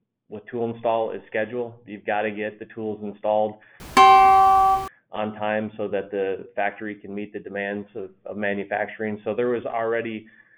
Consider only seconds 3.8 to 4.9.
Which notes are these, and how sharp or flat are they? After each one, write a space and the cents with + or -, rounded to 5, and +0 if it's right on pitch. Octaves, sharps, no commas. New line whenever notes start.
G4 -30 C6 +20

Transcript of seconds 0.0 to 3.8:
with tool install is schedule. You've got to get the tools installed